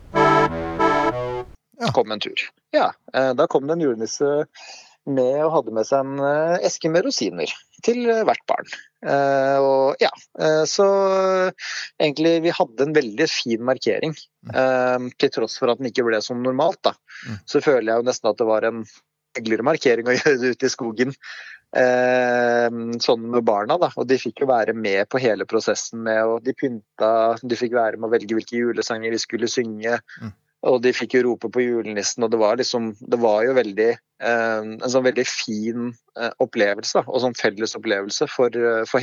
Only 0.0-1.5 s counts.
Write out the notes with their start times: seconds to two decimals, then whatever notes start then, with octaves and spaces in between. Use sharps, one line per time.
0.14 D3 G3 E4 A4
0.45 E2
0.77 D3 G3 E4 A4
1.09 B2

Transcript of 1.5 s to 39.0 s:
Ja. Kom en tur. Ja, eh, Da kom det en julenisse med og hadde med seg en eh, eske med rosiner til eh, hvert barn. Eh, og ja, eh, så egentlig vi hadde en veldig fin markering. eh, til tross for at den ikke ble som normalt, da. Mm. Så føler jeg jo nesten at det var en hyggeligere markering å gjøre det ute i skogen. Sånn med barna, da. Og de fikk jo være med på hele prosessen med og De pynta, de fikk være med å velge hvilke julesanger de skulle synge. Og de fikk jo rope på julenissen, og det var liksom Det var jo veldig eh, en sånn veldig fin eh, opplevelse, da, og sånn felles opplevelse for, eh, for